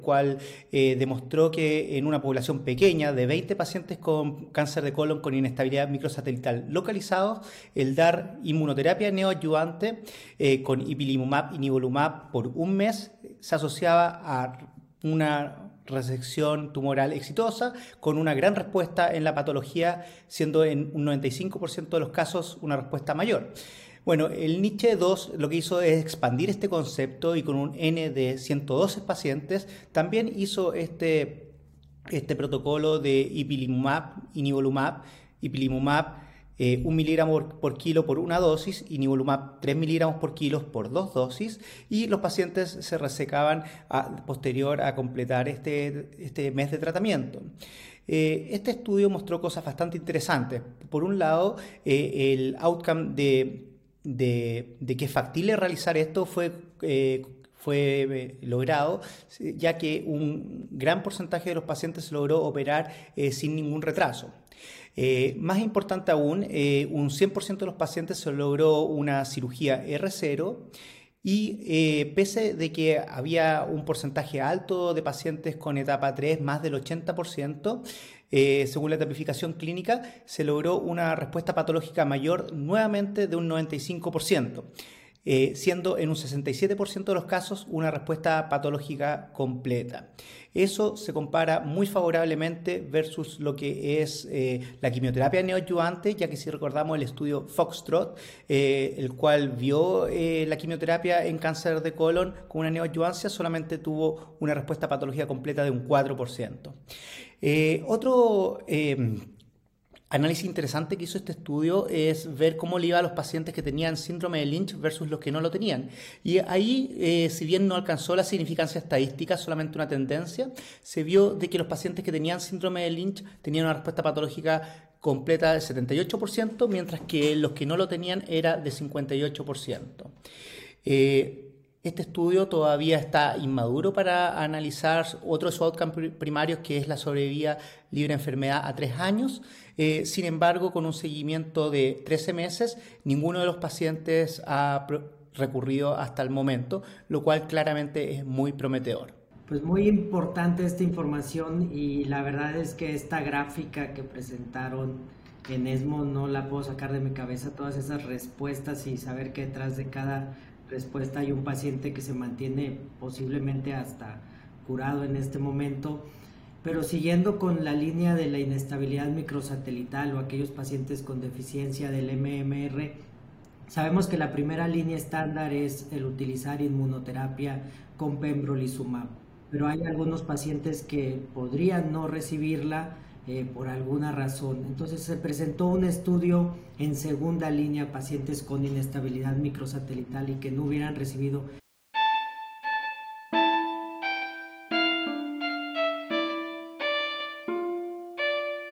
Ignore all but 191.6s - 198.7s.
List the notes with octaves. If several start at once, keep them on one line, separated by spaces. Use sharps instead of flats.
A5
A5
E4 A5
G5
E4 F5
D4
F5
E5
E4 D5
D5
F4
D5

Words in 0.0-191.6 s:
cual eh, demostró que en una población pequeña de 20 pacientes con cáncer de colon con inestabilidad microsatelital localizados, el dar inmunoterapia neoayudante con ipilimumab y nivolumab por un mes se asociaba a una resección tumoral exitosa con una gran respuesta en la patología, siendo en un 95% de los casos una respuesta mayor. Bueno, el Nietzsche 2 lo que hizo es expandir este concepto y con un N de 112 pacientes también hizo este, este protocolo de ipilimumab y nivolumab, ipilimumab eh, un miligramo por, kilo por una dosis y nivolumab 3 miligramos por kilo por dos dosis y los pacientes se resecaban posterior a completar este, este mes de tratamiento. Eh, este estudio mostró cosas bastante interesantes. Por un lado, eh, el outcome de de, que factible realizar esto fue, eh, fue eh, logrado, ya que un gran porcentaje de los pacientes logró operar eh, sin ningún retraso. más importante aún, un 100% de los pacientes se logró una cirugía R0 y eh, pese de que había un porcentaje alto de pacientes con etapa 3, más del 80%, eh, según la tipificación clínica, se logró una respuesta patológica mayor nuevamente de un 95%. Eh, siendo en un 67% de los casos una respuesta patológica completa. Eso se compara muy favorablemente versus lo que es eh, la quimioterapia neoayudante, ya que si recordamos el estudio Foxtrot, eh, el cual vio la quimioterapia en cáncer de colon con una neoayudancia, solamente tuvo una respuesta patológica completa de un 4%. otro análisis interesante que hizo este estudio es ver cómo le iba a los pacientes que tenían síndrome de Lynch versus los que no lo tenían. Y ahí, eh, si bien no alcanzó la significancia estadística, solamente una tendencia, se vio de que los pacientes que tenían síndrome de Lynch tenían una respuesta patológica completa del 78%, mientras que los que no lo tenían era de 58%. Eh, este estudio todavía está inmaduro para analizar otro de sus outcomes primarios, que es la sobrevida libre de enfermedad a tres años. Eh, sin embargo, con un seguimiento de 13 meses, ninguno de los pacientes ha recurrido hasta el momento, lo cual claramente es muy prometedor. Pues muy importante esta información y la verdad es que esta gráfica que presentaron en ESMO no la puedo sacar de mi cabeza, todas esas respuestas y saber que detrás de cada respuesta hay un paciente que se mantiene posiblemente hasta curado en este momento. Pero siguiendo con la línea de la inestabilidad microsatelital o aquellos pacientes con deficiencia del MMR, sabemos que la primera línea estándar es el utilizar inmunoterapia con pembrolizumab, pero hay algunos pacientes que podrían no recibirla eh, por alguna razón. Entonces se presentó un estudio en segunda línea, pacientes con inestabilidad microsatelital y que no hubieran recibido